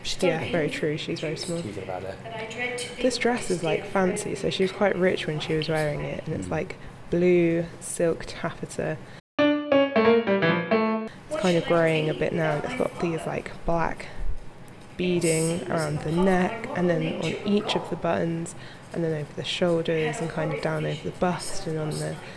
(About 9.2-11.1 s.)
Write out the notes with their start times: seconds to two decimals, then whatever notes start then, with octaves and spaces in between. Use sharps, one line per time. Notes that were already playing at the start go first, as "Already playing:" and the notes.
9.39 D4
9.72 C#4
9.96 A3
10.05 A#3
10.27 G3
10.42 E3
10.49 F3
10.71 A3